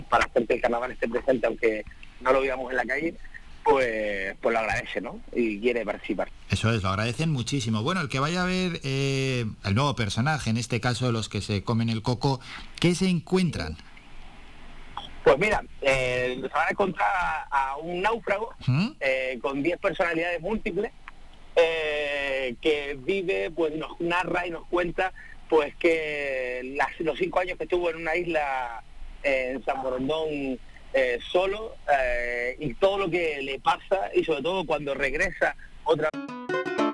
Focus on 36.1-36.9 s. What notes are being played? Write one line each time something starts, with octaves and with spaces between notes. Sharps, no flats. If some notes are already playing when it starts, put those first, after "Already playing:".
C#4
B3
F#4 C5
F4 F#4
A3 D4 F4 A4 D5 D#5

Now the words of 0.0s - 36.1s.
para hacer que el carnaval esté presente, aunque no lo veamos en la calle, pues, pues lo agradece, ¿no? Y quiere participar. Eso es, lo agradecen muchísimo. Bueno, el que vaya a ver eh, el nuevo personaje, en este caso los que se comen el coco, ¿qué se encuentran? Pues mira, eh, se van a encontrar a, un náufrago ¿Mm? eh, con 10 personalidades múltiples eh, que vive, pues nos narra y nos cuenta pues que los cinco años que estuvo en una isla en San Borondón eh, solo eh, y todo lo que le pasa y sobre todo cuando regresa otra